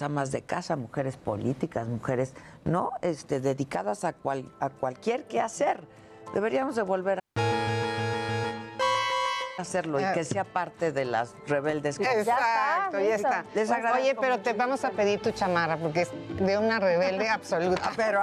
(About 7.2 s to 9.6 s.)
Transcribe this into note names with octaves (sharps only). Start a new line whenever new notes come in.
A2 A#4 G#5
C5 B5 C#6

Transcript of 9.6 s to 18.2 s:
a hacerlo y Ah. que sea parte de las rebeldes. Exacto, ya está. Les agradezco Oye, pero te vamos a pedir tu chamarra porque es de una rebelde absoluta. Pero